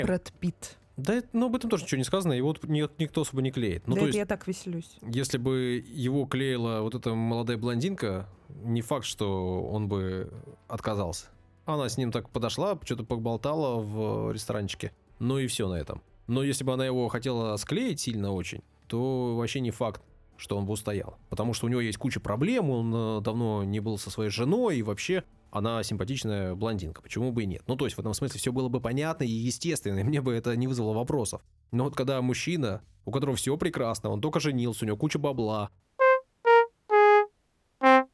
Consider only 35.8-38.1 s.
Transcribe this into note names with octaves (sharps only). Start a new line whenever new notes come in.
C5
A#4
G#4
C4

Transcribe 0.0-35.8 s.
Но не Брэд Питт. Да, ну об этом тоже ничего не сказано, его никто особо не клеит. Ну, да то это есть, я так веселюсь. Если бы его клеила вот эта молодая блондинка, не факт, что он бы отказался. Она с ним так подошла, что-то поболтала в ресторанчике. Ну и все на этом. Но если бы она его хотела склеить сильно очень, то вообще не факт, что он бы устоял. Потому что у него есть куча проблем, он э, давно не был со своей женой, и вообще она симпатичная блондинка, почему бы и нет? Ну, то есть в этом смысле все было бы понятно и естественно, и мне бы это не вызвало вопросов. Но вот когда мужчина, у которого все прекрасно, он только женился, у него куча бабла,